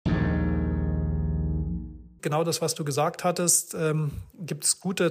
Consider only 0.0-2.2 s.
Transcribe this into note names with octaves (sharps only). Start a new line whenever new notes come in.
A#1 D#2 G#2 D#3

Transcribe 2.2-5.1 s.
genau das, was du gesagt hattest, ähm, gibt es gute